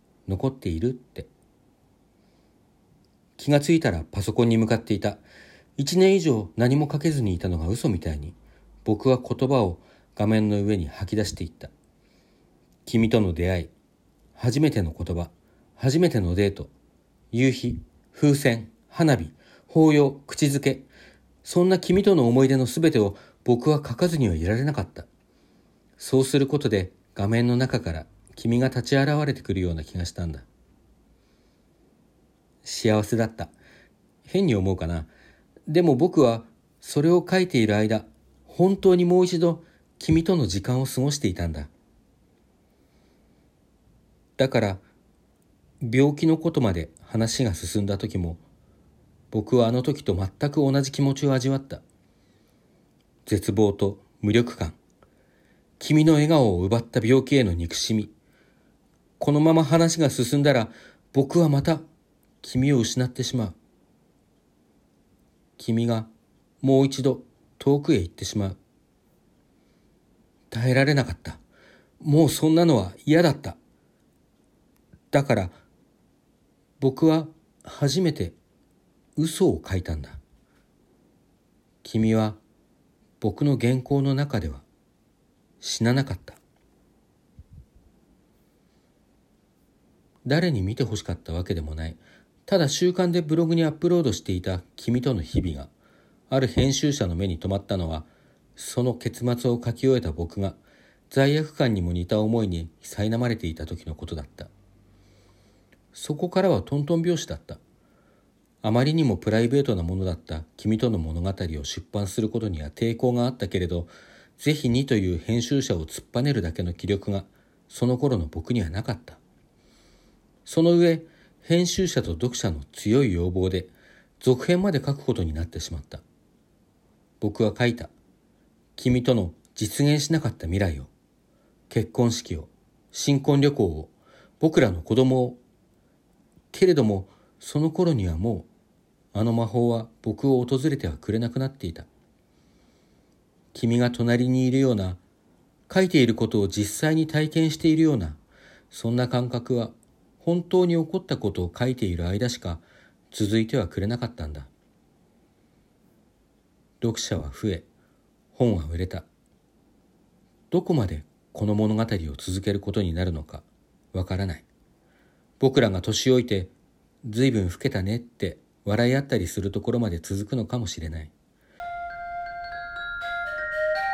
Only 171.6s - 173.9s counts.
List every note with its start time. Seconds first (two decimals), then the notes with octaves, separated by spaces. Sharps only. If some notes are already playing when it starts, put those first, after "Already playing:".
Already playing: F5 F6
171.90 G6
172.26 G6
172.44 G6
172.52 F6 G#6
172.76 F6 G#6
173.01 F5 F6 G#6
173.26 D#5
173.38 G6 A#6
173.51 D#5
173.75 G5 G6 A#6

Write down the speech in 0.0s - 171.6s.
残っているって。気がついたらパソコンに向かっていた。一年以上何も書けずにいたのが嘘みたいに、僕は言葉を画面の上に吐き出していった。君との出会い、初めての言葉、初めてのデート、夕日、風船、花火、抱擁、口づけ、そんな君との思い出のすべてを僕は書かずにはいられなかった。そうすることで画面の中から君が立ち現れてくるような気がしたんだ。幸せだった。変に思うかな。でも僕はそれを書いている間、本当にもう一度君との時間を過ごしていたんだ。だから、病気のことまで話が進んだ時も、僕はあの時と全く同じ気持ちを味わった。絶望と無力感。君の笑顔を奪った病気への憎しみ。このまま話が進んだら、僕はまた君を失ってしまう。君がもう一度遠くへ行ってしまう。耐えられなかった。もうそんなのは嫌だった。だから、僕は初めて嘘を書いたんだ。君は僕の原稿の中では死ななかった。誰に見て欲しかったわけでもない。ただ習慣でブログにアップロードしていた君との日々が、ある編集者の目に留まったのは、その結末を書き終えた僕が罪悪感にも似た思いに苛まれていた時のことだった。そこからはトントン拍子だった。あまりにもプライベートなものだった君との物語を出版することには抵抗があったけれど、ぜひにという編集者を突っぱねるだけの気力が、その頃の僕にはなかった。その上、編集者と読者の強い要望で、続編まで書くことになってしまった。僕は書いた。君との実現しなかった未来を、結婚式を、新婚旅行を、僕らの子供を。けれども、その頃にはもう、あの魔法は僕を訪れてはくれなくなっていた。君が隣にいるような、書いていることを実際に体験しているような、そんな感覚は本当に起こったことを書いている間しか続いてはくれなかったんだ。読者は増え、本は売れた。どこまでこの物語を続けることになるのかわからない。僕らが年老いて随分老けたねって笑い合ったりするところまで続くのかもしれない。